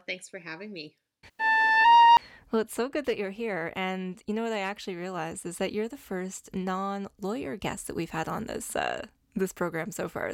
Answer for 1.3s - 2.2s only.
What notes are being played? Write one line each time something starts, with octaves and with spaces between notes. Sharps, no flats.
A5
A#5